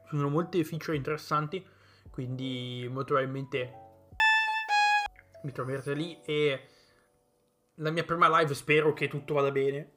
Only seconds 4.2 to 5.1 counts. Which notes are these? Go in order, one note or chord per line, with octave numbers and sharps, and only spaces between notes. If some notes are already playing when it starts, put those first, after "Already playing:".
Already playing: A5
G#5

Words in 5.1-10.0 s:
mi troverete lì e la mia prima live spero che tutto vada bene.